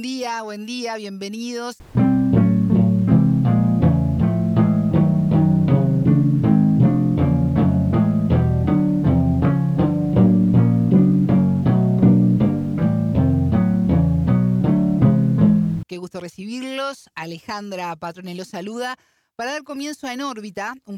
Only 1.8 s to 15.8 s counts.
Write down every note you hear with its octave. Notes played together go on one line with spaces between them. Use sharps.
B2 G3 C4
A2 F#3 A3 C#4
A2 F#3 A3
C3 E3 G#3 C4
A#2 F3 G#3
E2 C#3 E3 A3
A2 F3 A3
A2 E3 G#3
G2 D#3 F#3 A3
F#2 D#3 F#3
C3 D#3 F#3 B3
C#3 E3 A3 D4
G#2 D#3 G#3 C4
C3 F3 A3 D4
E2 C#3 F3 A#3
F2 C#3 F#3 A3
A2 E3 G#3
E2 B2 G3
D3 F#3 B3
E2 C3 F3
C#3 F3 G#3 C#4
G2 D3 F3
A2 F#3 A#3 D4
A#2 F3 A#3 C#4
C#3 F#3 B3 D4
F#2 C#3 F#3 A#3
B2 F#3 A3
B2 F#3 A#3 D4
G2 D3 G3 A#3
A2 E3 G3
F2 C3 D#3
A2 F#3 B3
E2 C#3 E3
B2 F#3 B3
D3 F#3 A3
C3 E3 G#3 B3
G#2 E3 G#3